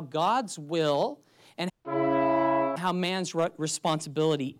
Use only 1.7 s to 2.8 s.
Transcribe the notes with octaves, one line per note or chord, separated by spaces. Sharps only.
C#3 E4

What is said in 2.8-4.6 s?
how man's responsibility